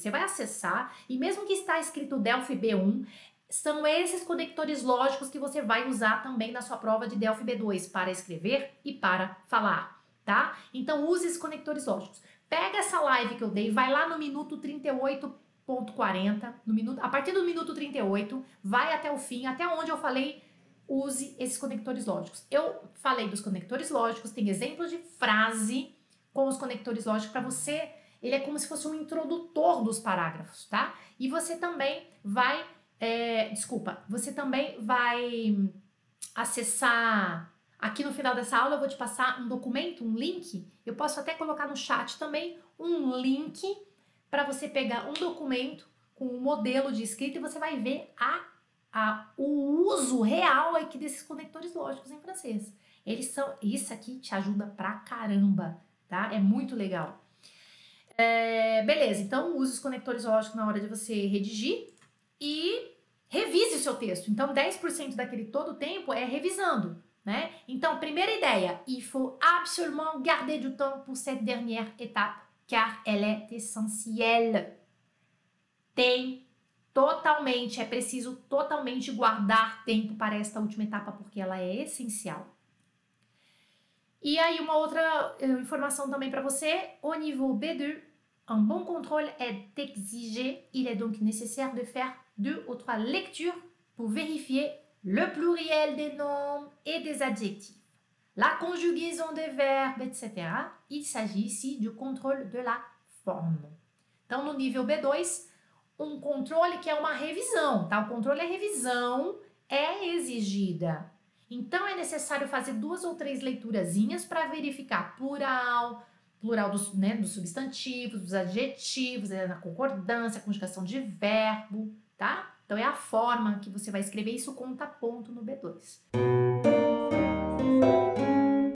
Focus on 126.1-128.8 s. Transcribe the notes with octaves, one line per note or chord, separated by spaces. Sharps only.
B2
A#3 D4 D5
D#2 G3 D#4
C4
F#4 G4 B4 E5
G#3 C#4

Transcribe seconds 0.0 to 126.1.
Você vai acessar e mesmo que está escrito Delphi B1, são esses conectores lógicos que você vai usar também na sua prova de Delphi B2 para escrever e para falar, tá? Então use esses conectores lógicos. Pega essa live que eu dei, vai lá no minuto 38.40, no minuto, a partir do minuto 38, vai até o fim, até onde eu falei use esses conectores lógicos. Eu falei dos conectores lógicos, tem exemplos de frase com os conectores lógicos para você. Ele é como se fosse um introdutor dos parágrafos, tá? E você também vai, é, desculpa, você também vai acessar. Aqui no final dessa aula eu vou te passar um documento, um link. Eu posso até colocar no chat também um link para você pegar um documento com um modelo de escrita e você vai ver a, a, o uso real aqui desses conectores lógicos em francês. Eles são, isso aqui te ajuda pra caramba tá? É muito legal. É, beleza, então use os conectores lógicos na hora de você redigir e revise o seu texto. Então, 10% daquele todo o tempo é revisando, né? Então, primeira ideia, il faut absolument garder du temps pour cette dernière étape, car elle est essentielle. Tem totalmente, é preciso totalmente guardar tempo para esta última etapa, porque ela é essencial. E aí, uma outra eh, informação também para você, au niveau B2, un bon contrôle est exigé. Il est donc nécessaire de faire deux ou trois lectures pour vérifier le pluriel des noms et des adjectifs, la conjugaison des verbes, etc. Il s'agit ici du contrôle de la forme. Então, no nível B2, um controle que é uma revisão, tá? O controle é revisão, é exigida. Então é necessário fazer duas ou três leiturazinhas para verificar plural, plural dos, né, dos substantivos, dos adjetivos, é, a concordância, conjugação de verbo, tá? Então é a forma que você vai escrever, isso conta ponto no B2.